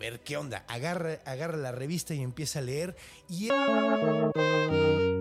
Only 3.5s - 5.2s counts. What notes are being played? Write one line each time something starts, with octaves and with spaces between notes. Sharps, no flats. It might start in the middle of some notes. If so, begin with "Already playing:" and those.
Already playing: C#4 C#5
A3
D#3
D#3 C5
F#2 A#4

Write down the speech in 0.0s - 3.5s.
ver qué onda. Agarra, agarra la revista y empieza a leer. Y